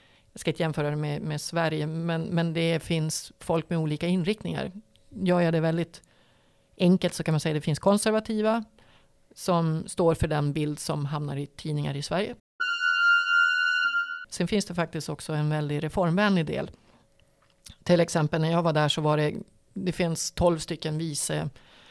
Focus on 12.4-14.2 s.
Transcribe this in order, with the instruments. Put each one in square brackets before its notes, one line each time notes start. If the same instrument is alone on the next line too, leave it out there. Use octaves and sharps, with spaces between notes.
[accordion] F6 F#6